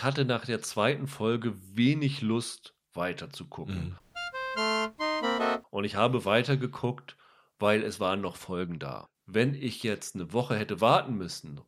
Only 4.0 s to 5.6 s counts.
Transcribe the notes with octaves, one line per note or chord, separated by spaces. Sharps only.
F5 F6
C5
A3 C6 F6
D#4 C6
A#3 C4 B5
A#3 C4 F#4 A4 D#5 E5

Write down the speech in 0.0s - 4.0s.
hatte nach der zweiten Folge wenig Lust weiter zu gucken. Mhm.